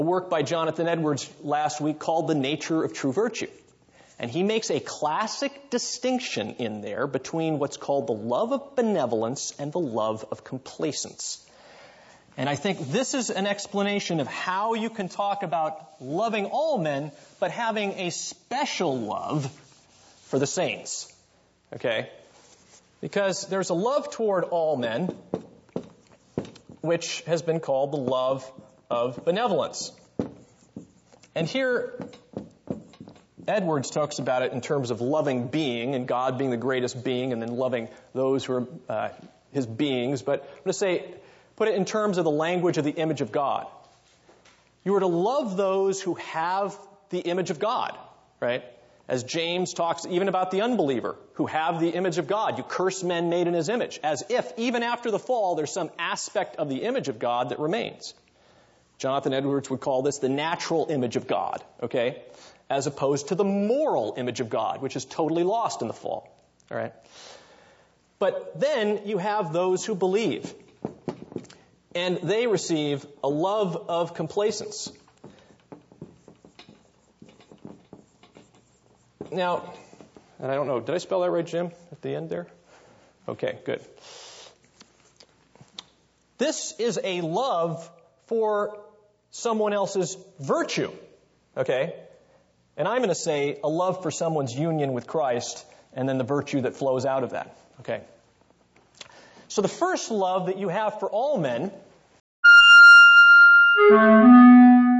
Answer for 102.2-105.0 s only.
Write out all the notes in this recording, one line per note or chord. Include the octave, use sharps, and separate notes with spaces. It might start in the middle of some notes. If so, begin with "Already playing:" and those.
F6
G#4
A3
B3